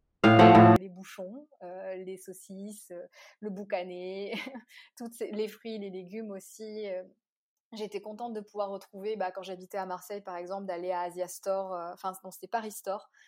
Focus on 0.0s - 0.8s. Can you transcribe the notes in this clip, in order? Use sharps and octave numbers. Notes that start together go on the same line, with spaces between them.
A2 F5
F3 A3 F#5
A2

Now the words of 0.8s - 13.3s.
les bouchons, les saucisses, le boucané, toutes les fruits, les légumes aussi. J'étais contente de pouvoir retrouver, bah, quand j'habitais à Marseille par exemple, d'aller à Asia Store, euh, enfin non c'était Paris Store,